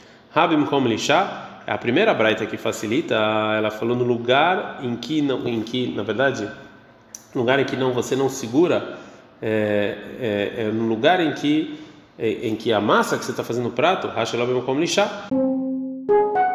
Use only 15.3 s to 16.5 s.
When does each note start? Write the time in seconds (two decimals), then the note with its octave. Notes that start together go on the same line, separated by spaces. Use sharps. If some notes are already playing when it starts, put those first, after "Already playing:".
15.31 C4
16.09 G#4
16.35 F#5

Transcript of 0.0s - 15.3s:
Rabim Kom Lisha, a primeira Braita que facilita, ela falou no lugar em que, não, em que na verdade, lugar em que não você não segura, é, é, é no lugar em que em que a massa que você está fazendo no prato, Hashelobim Kom Lisha,